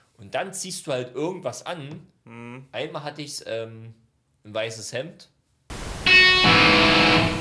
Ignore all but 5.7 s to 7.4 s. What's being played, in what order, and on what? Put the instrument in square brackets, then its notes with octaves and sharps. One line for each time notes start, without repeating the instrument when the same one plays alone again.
[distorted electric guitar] F#4
G#2 E3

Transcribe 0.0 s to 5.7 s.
Und dann ziehst du halt irgendwas an. Einmal hatte ich ähm, ein weißes Hemd,